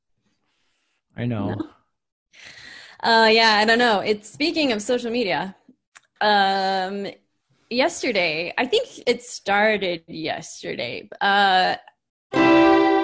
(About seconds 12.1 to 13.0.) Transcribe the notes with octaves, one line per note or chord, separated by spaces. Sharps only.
G3 E4 G4 C5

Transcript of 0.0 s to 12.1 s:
i know no? uh yeah i don't know it's speaking of social media um yesterday i think it started yesterday uh